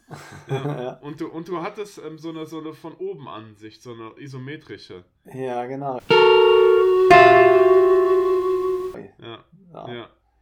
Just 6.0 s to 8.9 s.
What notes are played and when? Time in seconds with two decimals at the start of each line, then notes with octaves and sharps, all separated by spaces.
6.11 F#4 A4 A#4
7.11 F4 G4 E5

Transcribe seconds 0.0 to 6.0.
ja. und, du, und du hattest ähm, so, eine, so eine von oben Ansicht, so eine isometrische. Ja, genau.